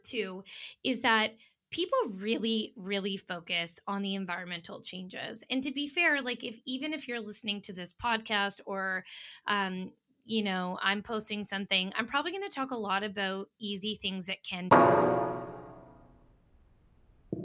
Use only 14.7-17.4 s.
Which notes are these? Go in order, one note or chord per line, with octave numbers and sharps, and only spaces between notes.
B1 E2 C#3 F3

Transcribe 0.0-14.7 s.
2 is that people really really focus on the environmental changes and to be fair like if even if you're listening to this podcast or um, you know, I'm posting something, I'm probably going to talk a lot about easy things that can